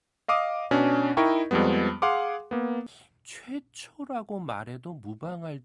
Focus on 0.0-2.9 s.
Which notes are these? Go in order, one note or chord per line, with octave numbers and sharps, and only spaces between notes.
D#5 F5 D6 D#6
B2 C#4 D4
D#4 E4 A#4 D#5 G5 C#6
F2 F3 G3 G#3 B3
G#4 F5 F#5 C6 D6
A#3 B3